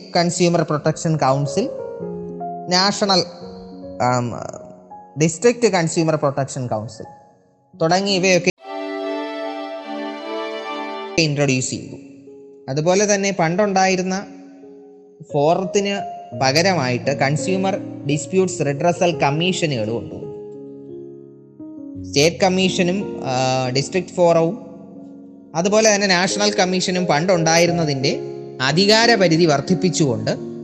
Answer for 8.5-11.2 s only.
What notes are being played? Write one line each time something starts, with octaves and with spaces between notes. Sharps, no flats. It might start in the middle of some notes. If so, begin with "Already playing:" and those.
D4 G4 E5
D4 A4
D4 G4
A3 D4 G4 D5
A3 E4 A4
A3 D4 G4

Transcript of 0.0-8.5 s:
consumer protection council national district consumer protection council തുടങ്ങി ഇവയൊക്കെ